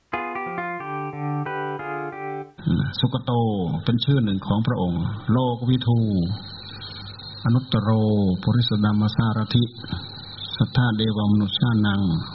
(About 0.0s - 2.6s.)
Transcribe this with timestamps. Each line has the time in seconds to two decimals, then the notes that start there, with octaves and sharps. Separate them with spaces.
0.13 B3 F4 G#4
0.35 G4
0.46 F3
0.58 F4
0.80 D3 G4
1.13 D3
1.46 D3 G4 B4
1.79 D3 F4 G#4
2.12 D3 G4